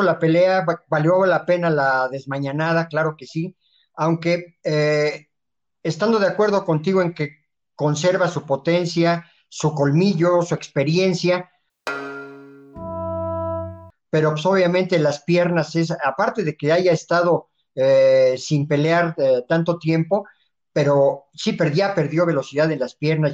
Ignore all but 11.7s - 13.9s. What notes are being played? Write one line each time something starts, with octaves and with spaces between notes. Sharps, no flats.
C#3
F#2 E4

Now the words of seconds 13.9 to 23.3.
pero pues, obviamente las piernas es, aparte de que haya estado sin pelear tanto tiempo, pero sí perdía, perdió velocidad en las piernas,